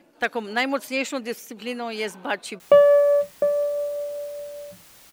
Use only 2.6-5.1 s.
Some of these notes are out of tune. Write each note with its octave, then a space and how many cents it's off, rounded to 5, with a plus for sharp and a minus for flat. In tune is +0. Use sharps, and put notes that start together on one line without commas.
D5 -35
D5 -20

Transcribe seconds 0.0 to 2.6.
Taką najmocniejszą dyscypliną jest bocce